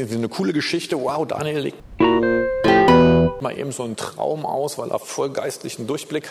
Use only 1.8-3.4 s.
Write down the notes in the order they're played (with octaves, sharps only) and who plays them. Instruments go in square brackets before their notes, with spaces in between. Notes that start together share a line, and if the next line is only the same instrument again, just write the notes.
[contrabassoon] A#2 [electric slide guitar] E4 F#4 A#5
[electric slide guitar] C5
[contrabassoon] A2 [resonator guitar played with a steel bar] F3 G4
[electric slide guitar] E2 [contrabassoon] B2 [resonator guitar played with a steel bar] B4